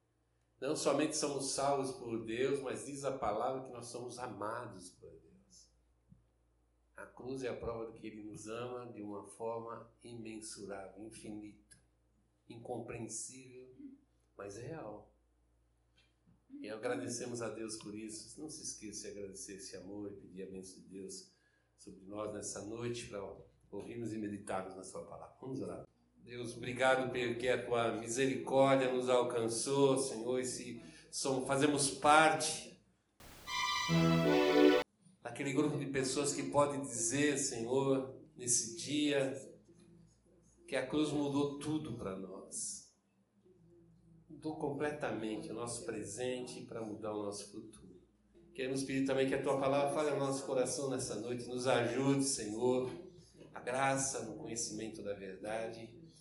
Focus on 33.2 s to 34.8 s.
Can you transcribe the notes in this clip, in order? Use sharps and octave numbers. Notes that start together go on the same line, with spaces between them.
B5 C6 D6 B6
E2 E3 E5
D4 F#4 A4 B4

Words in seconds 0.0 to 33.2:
Não somente somos salvos por Deus, mas diz a palavra que nós somos amados por Deus. A cruz é a prova de que Ele nos ama de uma forma imensurável, infinita, incompreensível, mas real. E agradecemos a Deus por isso. Não se esqueça de agradecer esse amor e pedir a bênção de Deus sobre nós nessa noite para ouvirmos e meditarmos na Sua palavra. Vamos orar. Deus, obrigado porque a tua misericórdia nos alcançou, Senhor, e se somos, fazemos parte